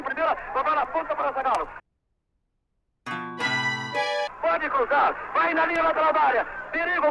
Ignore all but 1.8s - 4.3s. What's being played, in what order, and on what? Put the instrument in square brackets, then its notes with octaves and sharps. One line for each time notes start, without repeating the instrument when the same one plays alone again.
[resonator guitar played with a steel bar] B2 F3
[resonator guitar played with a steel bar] A2 C3 [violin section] B5
[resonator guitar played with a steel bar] B4 [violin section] D5 G#5